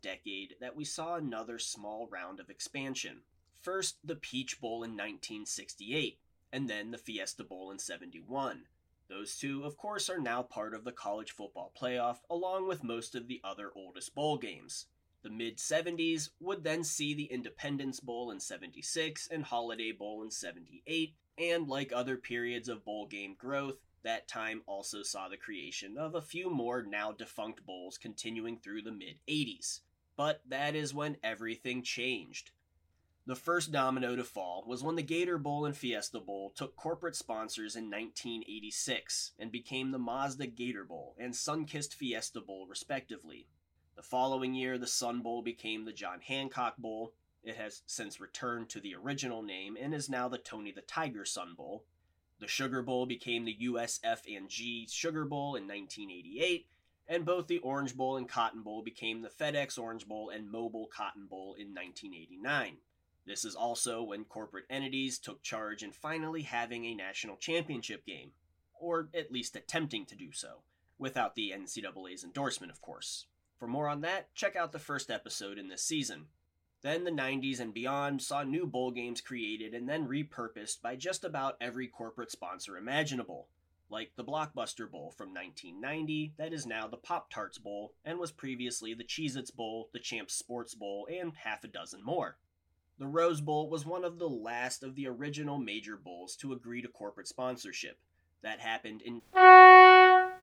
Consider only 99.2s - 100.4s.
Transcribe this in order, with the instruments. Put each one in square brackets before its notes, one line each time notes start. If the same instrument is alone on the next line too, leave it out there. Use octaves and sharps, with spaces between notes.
[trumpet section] F#4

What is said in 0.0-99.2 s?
decade that we saw another small round of expansion. First, the Peach Bowl in 1968, and then the Fiesta Bowl in 71. Those two, of course, are now part of the college football playoff, along with most of the other oldest bowl games. The mid 70s would then see the Independence Bowl in 76 and Holiday Bowl in 78, and like other periods of bowl game growth, that time also saw the creation of a few more now defunct bowls continuing through the mid 80s. But that is when everything changed. The first domino to fall was when the Gator Bowl and Fiesta Bowl took corporate sponsors in 1986 and became the Mazda Gator Bowl and Sunkist Fiesta Bowl, respectively. The following year, the Sun Bowl became the John Hancock Bowl, it has since returned to the original name and is now the Tony the Tiger Sun Bowl. The Sugar Bowl became the USF and G Sugar Bowl in 1988, and both the Orange Bowl and Cotton Bowl became the FedEx Orange Bowl and Mobil Cotton Bowl in 1989. This is also when corporate entities took charge in finally having a national championship game, or at least attempting to do so, without the NCAA's endorsement, of course. For more on that, check out the first episode in this season. Then the 90s and beyond saw new bowl games created and then repurposed by just about every corporate sponsor imaginable, like the Blockbuster Bowl from 1990, that is now the Pop Tarts Bowl, and was previously the Cheez Its Bowl, the Champs Sports Bowl, and half a dozen more. The Rose Bowl was one of the last of the original major bowls to agree to corporate sponsorship. That happened in